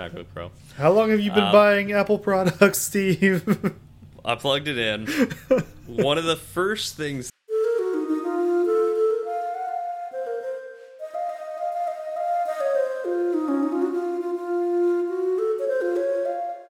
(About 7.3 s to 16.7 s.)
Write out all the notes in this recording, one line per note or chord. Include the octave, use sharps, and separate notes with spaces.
A4
A#4
F#4
D#4
D#4
F4
A4
A4
A#4
F5
F#5
F5
C5
A#4
C5
D#5
F5
D#5
F5
F5
D#5
F5
D#5
C#5
C5
F4
D#4
C#4
D#4
F4
F#4
F4
F4
F4
F#4
A4
C#5
C5
F4
C#5
F5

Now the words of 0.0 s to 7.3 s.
MacBook Pro. How long have you been Um, buying Apple products, Steve? I plugged it in. One of the first things